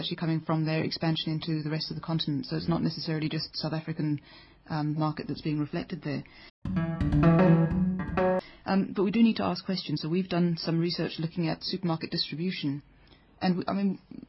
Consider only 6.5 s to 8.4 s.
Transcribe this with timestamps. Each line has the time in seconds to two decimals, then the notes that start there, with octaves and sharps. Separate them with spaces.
6.65 F#3
6.76 E3
7.00 D3
7.12 D3
7.23 E3
7.39 F#3
7.47 E3
7.71 F#3
7.99 D3
8.08 E3
8.17 F#3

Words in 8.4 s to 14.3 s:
Um, but we do need to ask questions. So we've done some research looking at supermarket distribution, and we, I mean